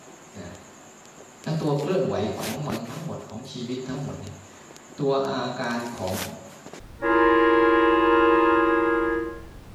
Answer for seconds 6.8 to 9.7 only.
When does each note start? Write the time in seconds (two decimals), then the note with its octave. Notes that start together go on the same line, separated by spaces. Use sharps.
7.01 C#4 E4 F4 G#4 A#4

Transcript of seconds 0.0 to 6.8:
นะถ้าตัวเคลื่อนไหวของมันทั้งหมดของชีวิตทั้งหมดเนี่ยตัวอาการของ